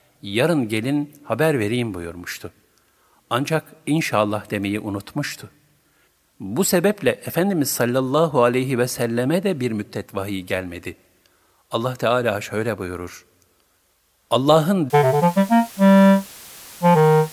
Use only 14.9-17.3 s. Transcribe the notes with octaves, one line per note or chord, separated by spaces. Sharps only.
D3
C3
D3
F3
G3
A#3
G3
F3
D#3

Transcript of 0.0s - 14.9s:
yarın gelin haber vereyim buyurmuştu. Ancak inşallah demeyi unutmuştu. Bu sebeple Efendimiz sallallahu aleyhi ve selleme de bir müddet vahiy gelmedi. Allah Teala şöyle buyurur. Allah'ın